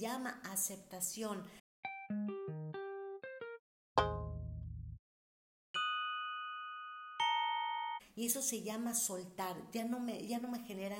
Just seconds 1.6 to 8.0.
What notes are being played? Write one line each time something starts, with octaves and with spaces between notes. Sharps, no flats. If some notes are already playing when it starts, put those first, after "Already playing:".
G5
G#3
G4
D#3
G4
C5
A#4
A1 D#2 G#3 C5
D#6 F#6 D#7 F#7
A5 A#5 A#6 C#7 G7